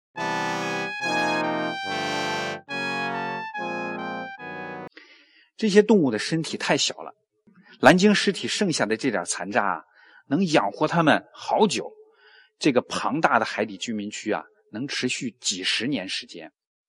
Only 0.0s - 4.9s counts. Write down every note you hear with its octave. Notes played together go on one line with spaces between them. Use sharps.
C3 E3 G3 B3 A5
G#5
C3 F3 A#3 D#4 G#5
G5
G2 D3 F3 A3
C#3 F#3 A#3 C#4 G#5
A5
A#2 F3 G#3 C4 G#5
G5
G2 D#3 F#3 B3 G#5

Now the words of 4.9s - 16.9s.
这些动物的身体太小了，蓝鲸尸体剩下的这点残渣啊，能养活它们好久。这个庞大的海底居民区啊，能持续几十年时间。